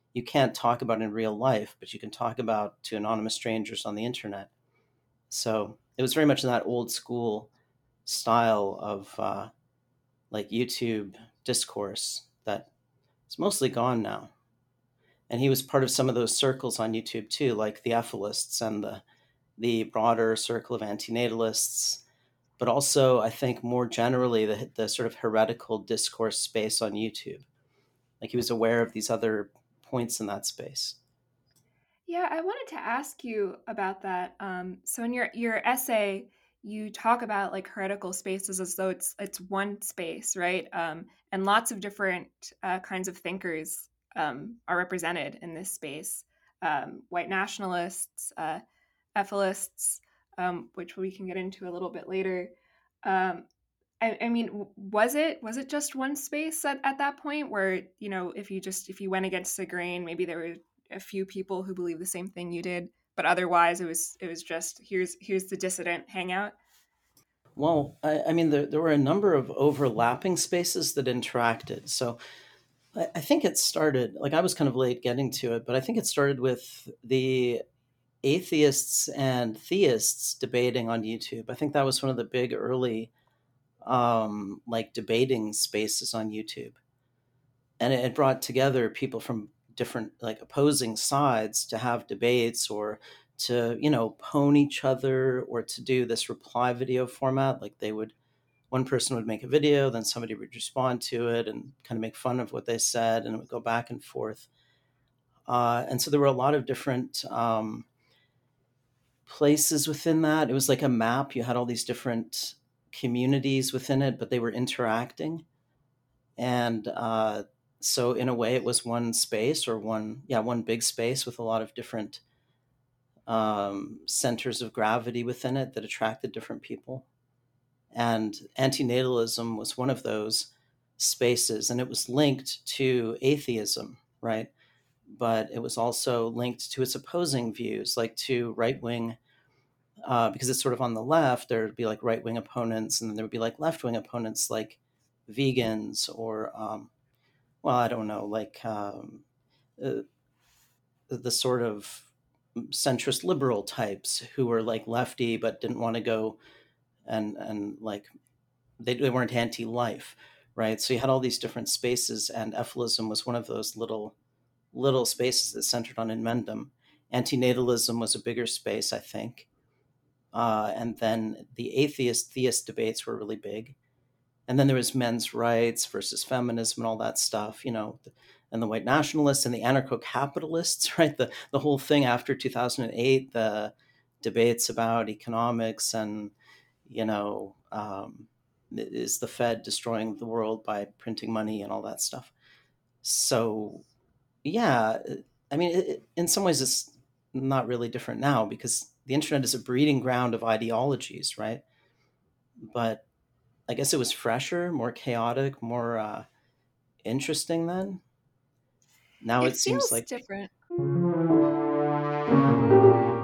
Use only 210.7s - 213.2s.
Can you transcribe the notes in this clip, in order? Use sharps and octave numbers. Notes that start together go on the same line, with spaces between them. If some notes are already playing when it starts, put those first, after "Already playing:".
Already playing: F4
C#3
F3
E3
D3 E4
A#3
C#3 C#4
A#2 A#3
A#2 A#3
A2 G4
A#2 G4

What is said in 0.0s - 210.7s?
you can't talk about in real life, but you can talk about to anonymous strangers on the internet. So it was very much in that old school style of uh, like YouTube discourse it's mostly gone now. And he was part of some of those circles on YouTube too, like the efilists and the the broader circle of antinatalists, but also I think more generally the the sort of heretical discourse space on YouTube. Like he was aware of these other points in that space. Yeah, I wanted to ask you about that. Um, so in your your essay, you talk about like heretical spaces as though it's it's one space, right? Um, and lots of different uh, kinds of thinkers um, are represented in this space. Um, white nationalists, uh, ethicists, um, which we can get into a little bit later. Um, I, I, mean, was it was it just one space at, at that point where you know if you just if you went against the grain, maybe there were a few people who believe the same thing you did, but otherwise it was it was just here's here's the dissident hangout. Well, I, I mean, there, there were a number of overlapping spaces that interacted. So I, I think it started like I was kind of late getting to it, but I think it started with the atheists and theists debating on YouTube. I think that was one of the big early um, like debating spaces on YouTube, and it, it brought together people from different like opposing sides to have debates or to you know pwn each other or to do this reply video format like they would one person would make a video then somebody would respond to it and kind of make fun of what they said and it would go back and forth uh, and so there were a lot of different um, places within that. It was like a map. You had all these different communities within it, but they were interacting. And uh, so, in a way, it was one space or one, yeah, one big space with a lot of different um, centers of gravity within it that attracted different people. And antinatalism was one of those spaces, and it was linked to atheism, right? But it was also linked to its opposing views, like to right wing uh, because it's sort of on the left, there would be like right wing opponents, and then there would be like left wing opponents, like vegans or, um, well, I don't know, like um, uh, the sort of centrist liberal types who were like lefty but didn't want to go and and like they, they weren't anti-life right? So you had all these different spaces and efilism was one of those little little spaces that centered on Inmendham antinatalism was a bigger space i think. Uh, and then the atheist theist debates were really big. And then there was men's rights versus feminism and all that stuff, you know, and the white nationalists and the anarcho capitalists, right? The, the whole thing after 2008, the debates about economics and, you know, um, is the Fed destroying the world by printing money and all that stuff. So, yeah, I mean, it, in some ways, it's not really different now because the internet is a breeding ground of ideologies, right? But I guess it was fresher, more chaotic, more uh, interesting then. Now it, it seems like different.